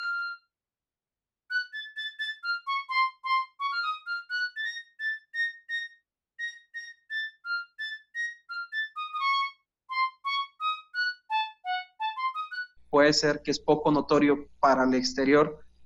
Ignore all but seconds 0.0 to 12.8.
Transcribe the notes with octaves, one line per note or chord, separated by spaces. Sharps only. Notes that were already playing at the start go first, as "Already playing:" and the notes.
Already playing: F6
F#6
A6
A6
A6
F6
C#6
C6
C6
C#6
F6
D#6
F6
F#6
A6
A#6
A6
A#6
A#6
A#6
A#6
A6
F6
A6
A#6
F6
A6
D#6
D#6
C#6
C6
C#6
D#6
F#6
A5
F#5
A5
C6
D#6
F#6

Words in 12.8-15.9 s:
puede ser que es poco notorio para el exterior,